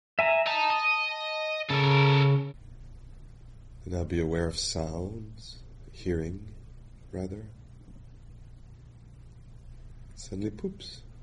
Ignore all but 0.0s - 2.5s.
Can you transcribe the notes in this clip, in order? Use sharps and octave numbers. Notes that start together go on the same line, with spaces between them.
E5 G#5 A#5
D#5 A5 A#5
D#5
C#3 A4 A#4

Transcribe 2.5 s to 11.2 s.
And I'll be aware of sounds, hearing, rather. Suddenly, poops,